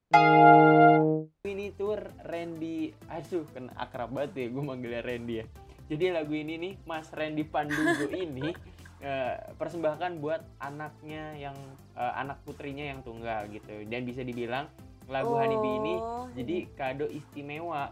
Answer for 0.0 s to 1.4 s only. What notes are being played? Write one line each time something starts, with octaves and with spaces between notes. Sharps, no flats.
D#3 G#4 F5